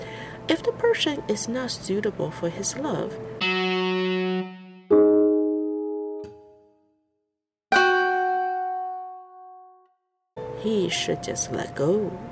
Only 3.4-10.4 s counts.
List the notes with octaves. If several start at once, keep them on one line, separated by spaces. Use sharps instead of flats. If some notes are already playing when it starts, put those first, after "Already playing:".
F#3
D#4 G#4
F#4 F#5 G5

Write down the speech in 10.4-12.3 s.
he should just let go.